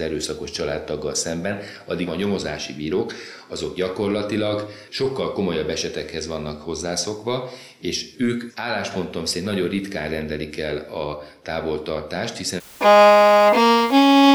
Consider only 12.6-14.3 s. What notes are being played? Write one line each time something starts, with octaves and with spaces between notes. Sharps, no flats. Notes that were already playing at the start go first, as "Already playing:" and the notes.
G#3
A#3
C#4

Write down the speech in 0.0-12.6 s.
erőszakos családtaggal szemben, addig a nyomozási bírók azok gyakorlatilag sokkal komolyabb esetekhez vannak hozzászokva, és ők álláspontom szerint nagyon ritkán rendelik el a távoltartást, hiszen